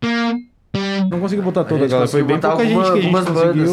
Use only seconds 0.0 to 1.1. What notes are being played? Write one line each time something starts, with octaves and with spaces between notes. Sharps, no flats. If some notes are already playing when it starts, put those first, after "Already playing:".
A#3
G3